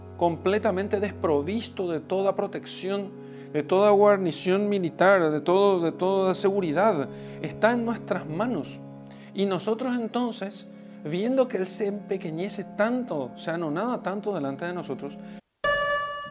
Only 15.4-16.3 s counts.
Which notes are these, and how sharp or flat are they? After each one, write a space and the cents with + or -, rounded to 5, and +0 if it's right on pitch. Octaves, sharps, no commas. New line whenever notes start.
D5 -25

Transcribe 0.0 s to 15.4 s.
completamente desprovisto de toda protección, de toda guarnición militar, de, todo, de toda seguridad, está en nuestras manos. Y nosotros entonces, viendo que Él se empequeñece tanto, se anonada tanto delante de nosotros,